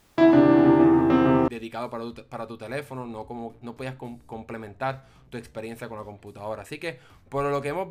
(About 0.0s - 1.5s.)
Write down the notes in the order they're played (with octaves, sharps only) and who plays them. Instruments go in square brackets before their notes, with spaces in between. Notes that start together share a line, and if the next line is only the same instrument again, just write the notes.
[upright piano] E2 [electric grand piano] E4
[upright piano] C3 D#3 [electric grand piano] D4
[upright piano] E2
C3 D#3
E2
C3 D#3
[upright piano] E2 [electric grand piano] C4
[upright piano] C3 D#3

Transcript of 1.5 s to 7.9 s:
dedicado para tu, para tu teléfono, no como no podías complementar tu experiencia con la computadora. Así que por lo que hemos